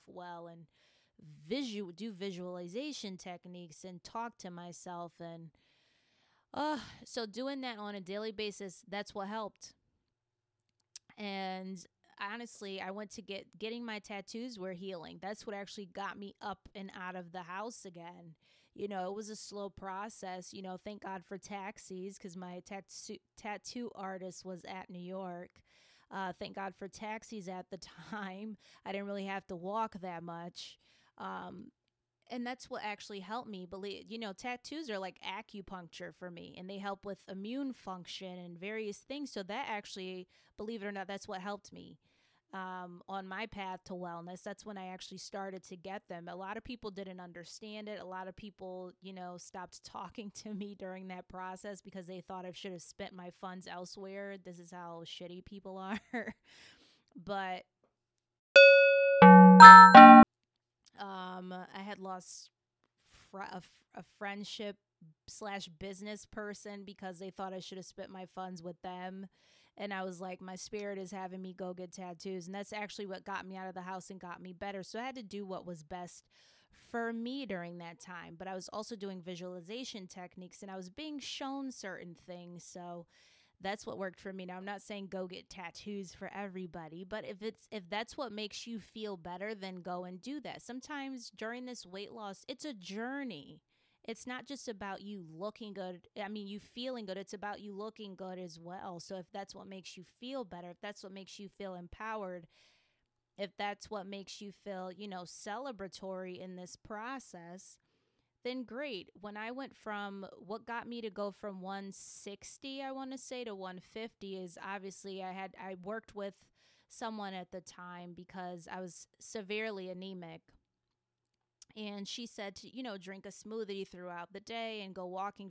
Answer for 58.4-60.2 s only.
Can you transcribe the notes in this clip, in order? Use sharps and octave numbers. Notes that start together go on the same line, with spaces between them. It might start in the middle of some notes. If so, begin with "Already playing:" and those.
C#5
F#3
A#5 E6 G6 A6
A#3 D4 G5